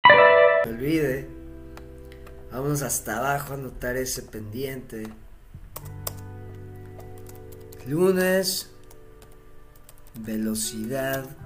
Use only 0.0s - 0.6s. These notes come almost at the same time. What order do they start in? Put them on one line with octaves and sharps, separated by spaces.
B5 D5 B4 E5